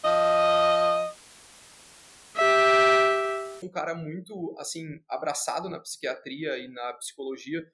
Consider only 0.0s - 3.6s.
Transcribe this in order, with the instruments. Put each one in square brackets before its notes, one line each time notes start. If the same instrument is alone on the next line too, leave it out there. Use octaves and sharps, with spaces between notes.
[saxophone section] F3 D#5
[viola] G4 E5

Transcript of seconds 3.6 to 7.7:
um cara muito, assim, abraçado na psiquiatria e na psicologia,